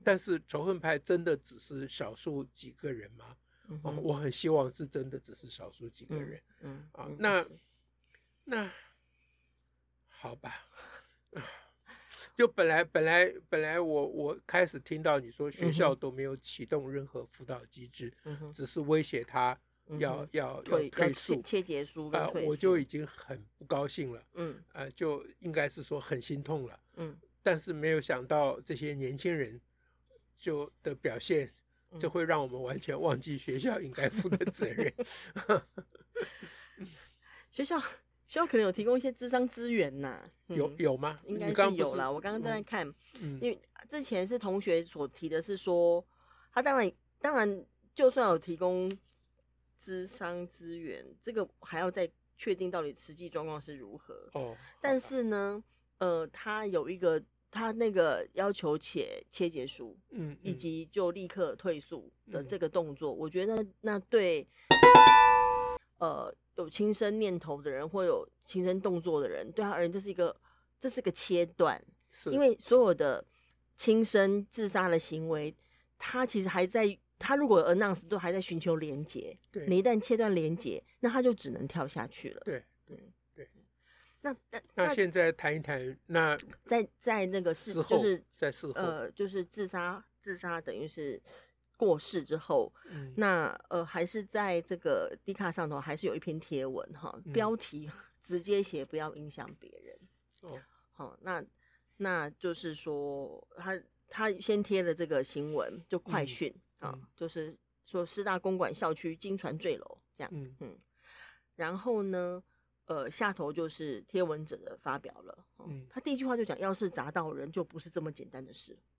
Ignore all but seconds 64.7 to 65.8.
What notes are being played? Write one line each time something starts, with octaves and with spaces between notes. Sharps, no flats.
A#5
B4
A5
D6